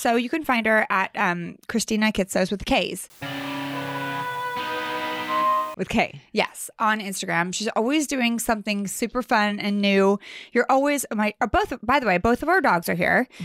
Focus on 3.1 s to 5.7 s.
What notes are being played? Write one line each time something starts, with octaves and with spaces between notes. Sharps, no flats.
C#3 D5
B4
B3 D#4
D#5 C6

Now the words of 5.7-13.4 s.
with K. Yes, on Instagram. She's always doing something super fun and new. You're always my or both by the way, both of our dogs are here.